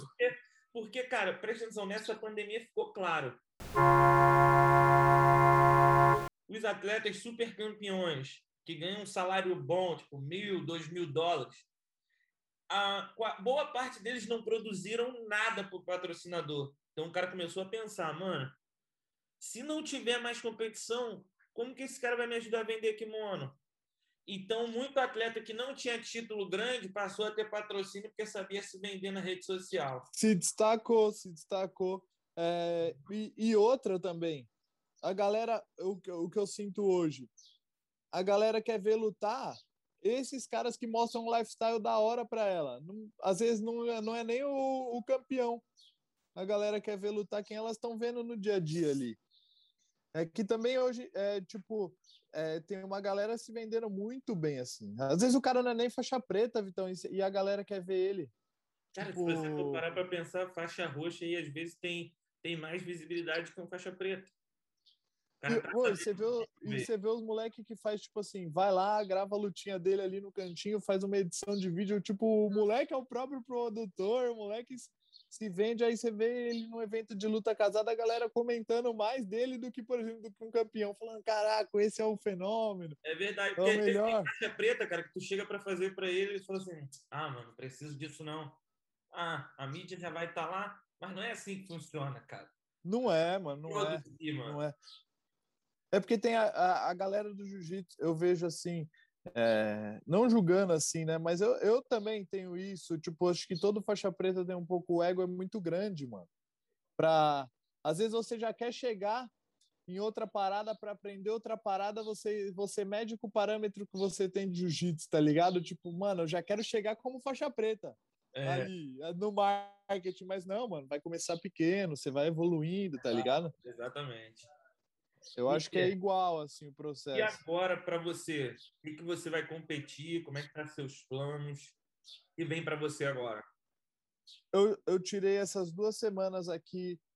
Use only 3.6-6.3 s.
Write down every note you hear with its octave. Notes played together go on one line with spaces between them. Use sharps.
C#3 F4